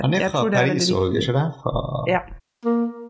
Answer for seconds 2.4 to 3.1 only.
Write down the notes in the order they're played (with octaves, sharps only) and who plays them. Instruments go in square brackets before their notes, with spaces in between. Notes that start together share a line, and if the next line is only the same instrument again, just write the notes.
[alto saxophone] A#3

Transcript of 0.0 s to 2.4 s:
Han er fra Paris òg, ikke det? Fra Ja.